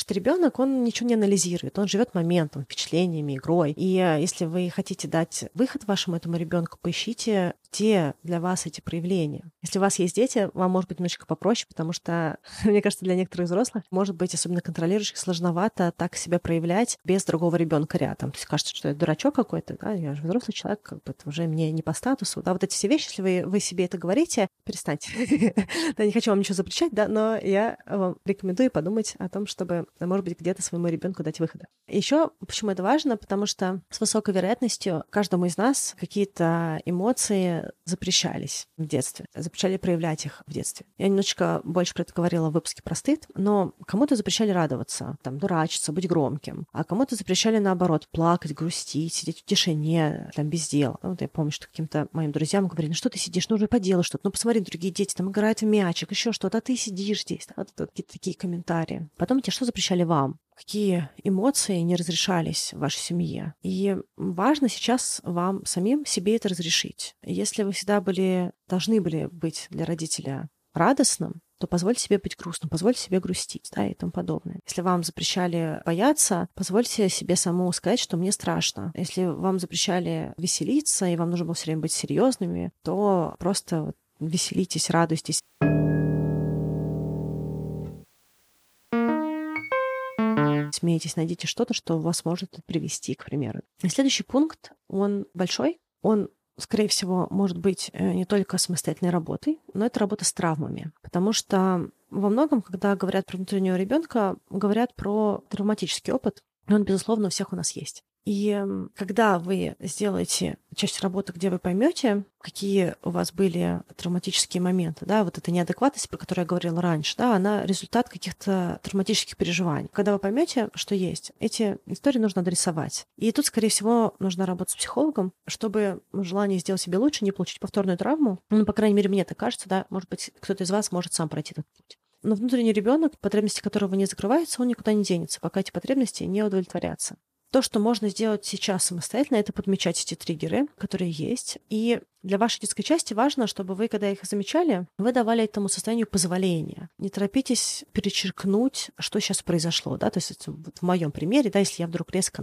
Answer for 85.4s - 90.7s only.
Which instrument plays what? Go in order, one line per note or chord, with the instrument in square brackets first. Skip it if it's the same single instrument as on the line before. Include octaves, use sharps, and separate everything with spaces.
[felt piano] D#1 D4 E5 G#6 D#7
[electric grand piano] A#3
D#4
C#7
C5
A3
D3